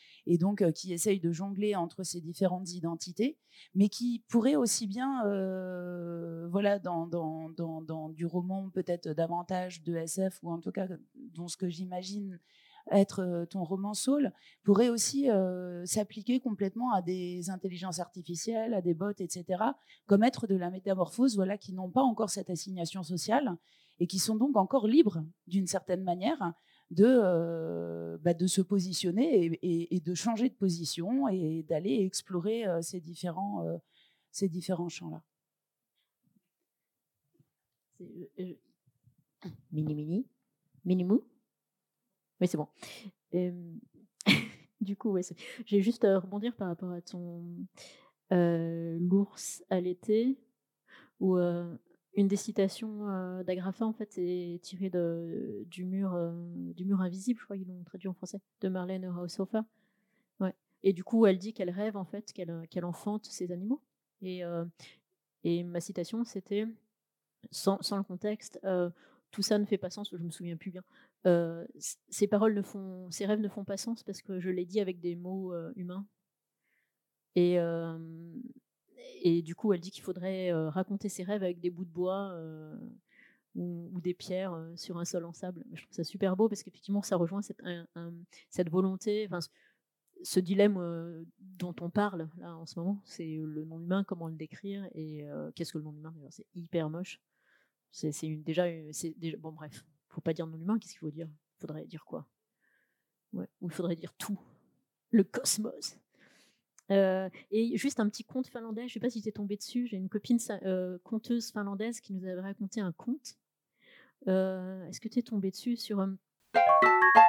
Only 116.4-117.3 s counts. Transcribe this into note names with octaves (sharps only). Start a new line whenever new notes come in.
C5 F5 G5
D#5 C#6
F#4 A5 E6 B6
C#6 G#6 A#6
D#5 F5 A5